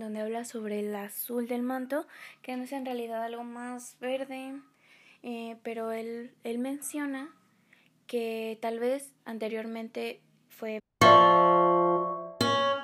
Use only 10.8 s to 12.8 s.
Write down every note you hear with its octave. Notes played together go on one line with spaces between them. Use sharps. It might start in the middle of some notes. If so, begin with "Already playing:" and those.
F3 D5 E5 C#6
C#4